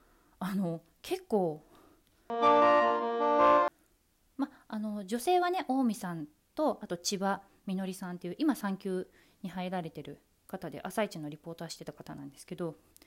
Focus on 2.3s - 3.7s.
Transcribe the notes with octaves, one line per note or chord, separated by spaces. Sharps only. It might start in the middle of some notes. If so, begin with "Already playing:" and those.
Already playing: A#3
D4 D6
F4 A#5
A#3
A#3
D4
F4 C5